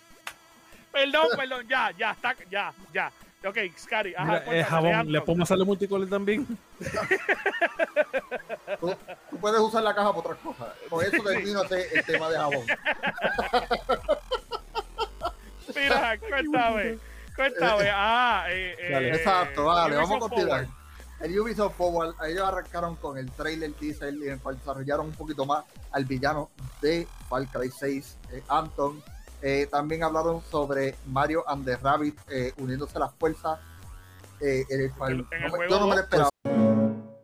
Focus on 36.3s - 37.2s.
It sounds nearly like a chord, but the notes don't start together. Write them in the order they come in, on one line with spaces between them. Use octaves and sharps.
C#3 A#3 A3 A2